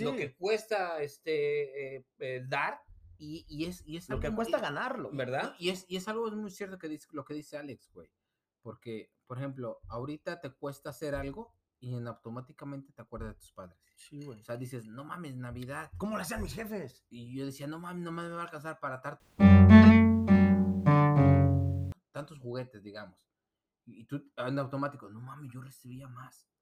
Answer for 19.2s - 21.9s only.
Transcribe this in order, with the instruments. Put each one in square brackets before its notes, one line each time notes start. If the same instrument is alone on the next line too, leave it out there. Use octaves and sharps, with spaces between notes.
[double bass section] F#2 [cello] G3
[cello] A3
[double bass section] F#2 [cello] G3
[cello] D3
[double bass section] F#2 [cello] C#3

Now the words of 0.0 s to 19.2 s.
Lo que cuesta este eh, eh, dar, Y, y es, y es Lo que cuesta y- ganarlo. ¿verdad? Y es, y es algo muy cierto que dice, lo que dice Alex, güey. Porque, por ejemplo, ahorita te cuesta hacer algo y en automáticamente te acuerdas de tus padres. Sí, güey. O sea, dices, no mames, Navidad. ¿Cómo lo hacían mis jefes? Y yo decía, no mames, no mames, me va a alcanzar para